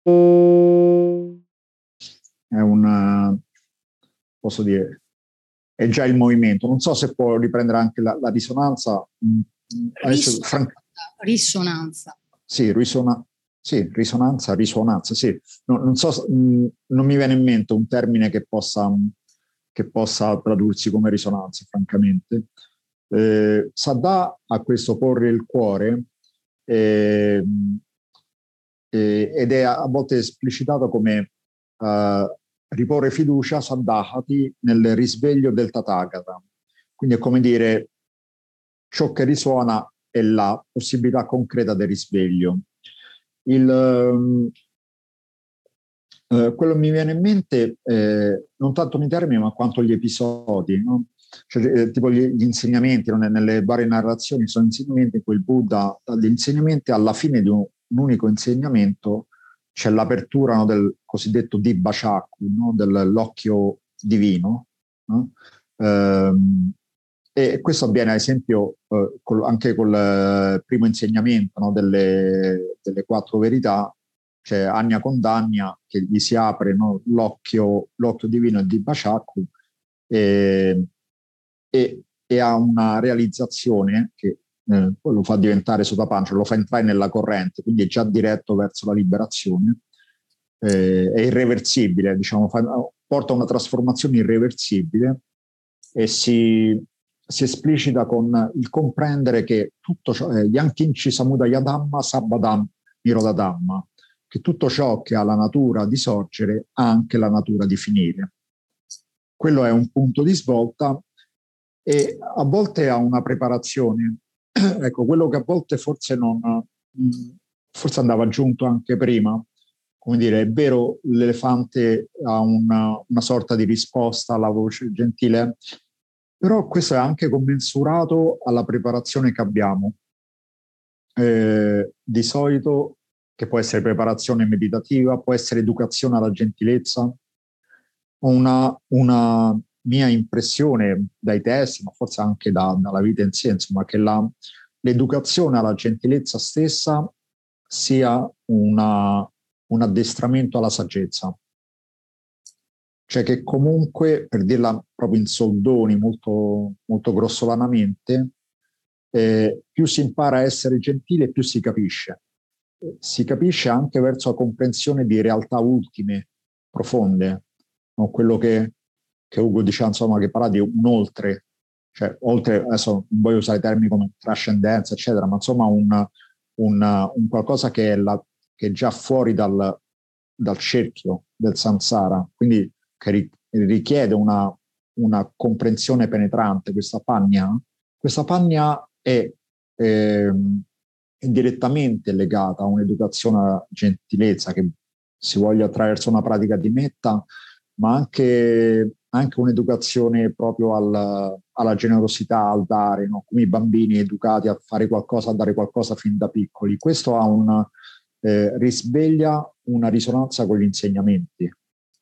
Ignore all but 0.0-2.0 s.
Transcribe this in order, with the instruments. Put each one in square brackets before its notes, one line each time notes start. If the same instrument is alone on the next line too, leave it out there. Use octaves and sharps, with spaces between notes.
[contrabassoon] F3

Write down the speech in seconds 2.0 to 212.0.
è un, posso dire, è già il movimento. Non so se può riprendere anche la, la risonanza. Mm, adesso, Risonanza. risonanza. Sì, risona, sì, risonanza, risonanza, sì. No, non so, mh, mm, non mi viene in mente un termine che possa, che possa tradursi come risonanza, francamente. Eh, Saddà a questo porre il cuore eh, eh, ed è a volte esplicitato come uh, riporre fiducia, saddahati, nel risveglio del Tathagata. Quindi è come dire, ciò che risuona è la possibilità concreta del risveglio. Il, um, uh, quello che mi viene in mente, eh, non tanto nei termini, ma quanto gli episodi, no? cioè, eh, tipo gli, gli insegnamenti, no? nelle varie narrazioni sono insegnamenti in cui il Buddha dà gli insegnamenti alla fine di un, un unico insegnamento c'è l'apertura no, del cosiddetto Dibbachaku, no, dell'occhio divino. No? Ehm, e questo avviene ad esempio eh, col, anche col eh, primo insegnamento delle, delle, quattro verità, c'è Anya Condagna che gli si apre l'occhio, l'occhio divino, il Dibbachaku, e, e, e ha una realizzazione che eh, lo fa diventare sotapancia, lo fa entrare nella corrente, quindi è già diretto verso la liberazione, eh, è irreversibile, diciamo, fa, porta a una trasformazione irreversibile e si, si esplicita con il comprendere che tutto ciò, eh, Yankinchi Samudaya Dhamma Sabadam Niroda Dhamma, che tutto ciò che ha la natura di sorgere ha anche la natura di finire. Quello è un punto di svolta e a volte ha una preparazione ecco, quello che a volte forse non, mm, forse andava aggiunto anche prima, come dire, è vero, l'elefante ha una, una sorta di risposta alla voce gentile, però questo è anche commensurato alla preparazione che abbiamo. Eh, di solito, che può essere preparazione meditativa, può essere educazione alla gentilezza, una, una mia impressione dai test, ma forse anche da, dalla vita in sé, insomma, che la, l'educazione alla gentilezza stessa sia una, un addestramento alla saggezza. Cioè che comunque, per dirla proprio in soldoni, molto, molto grossolanamente, eh, più si impara a essere gentile, più si capisce. Si capisce anche verso la comprensione di realtà ultime, profonde, no? quello che che Ugo diceva insomma che parla di un oltre, cioè oltre, adesso non voglio usare termini come trascendenza, eccetera, ma insomma un, un, un qualcosa che è, la, che è, già fuori dal, dal cerchio del samsara, quindi che richiede una, una comprensione penetrante, questa pagna, questa pagna è, è, è direttamente legata a un'educazione a gentilezza che si voglia attraverso una pratica di metta, ma anche anche un'educazione proprio al, alla generosità, al dare, no? come i bambini educati a fare qualcosa, a dare qualcosa fin da piccoli. Questo ha un, eh, risveglia una risonanza con gli insegnamenti.